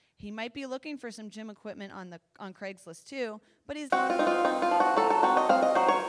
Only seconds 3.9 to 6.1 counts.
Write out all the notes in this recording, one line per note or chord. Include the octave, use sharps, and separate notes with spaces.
C4 F#4
F4
D#4
F4
C4 D#4
F4
F3
F#4
F#3 A4
A4
C4 F#4
D#5
C4 F5
D#5
F#3 C5
C#5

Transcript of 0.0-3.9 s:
He might be looking for some gym equipment on, the, on Craigslist too, but he's